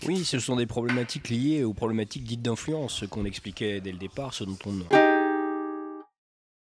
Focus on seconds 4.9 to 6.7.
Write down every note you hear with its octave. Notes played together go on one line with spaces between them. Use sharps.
D#4 G4 G#4